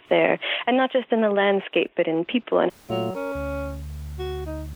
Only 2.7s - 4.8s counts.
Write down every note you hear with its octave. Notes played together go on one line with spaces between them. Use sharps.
A#2 F#3 A3 F4
C#4 A#4
D2
F#4
D#4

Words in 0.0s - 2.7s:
there, and not just in the landscape, but in people and